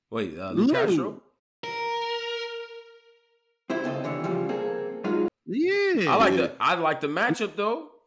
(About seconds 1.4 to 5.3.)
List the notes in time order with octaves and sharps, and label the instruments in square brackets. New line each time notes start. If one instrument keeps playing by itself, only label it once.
[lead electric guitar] A#4
[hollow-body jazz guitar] C4 E4 C5
C#3 C4 A4 D#5
D#2 D3 E3 C#5
F2 C#3 F3 G3
A#3 C4 G#4 A4
F#3 G#3 D#4 F4 F#4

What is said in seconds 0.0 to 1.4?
Wait, uh, Luke Lou. Castro.